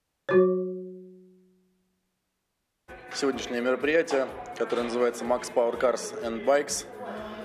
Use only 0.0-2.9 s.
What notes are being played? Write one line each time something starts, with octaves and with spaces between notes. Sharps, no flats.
F#3 F#4 C#5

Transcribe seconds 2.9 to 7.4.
сегодняшнее мероприятие, которое называется Max Power Cars and Bikes.